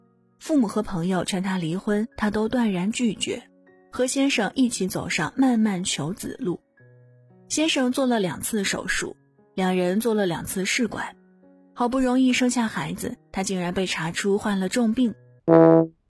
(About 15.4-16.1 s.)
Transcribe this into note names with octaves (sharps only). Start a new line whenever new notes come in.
E3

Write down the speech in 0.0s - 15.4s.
父母和朋友劝她离婚，她都断然拒绝，和先生一起走上漫漫求子路。先生做了两次手术，两人做了两次试管，好不容易生下孩子，他竟然被查出患了重病。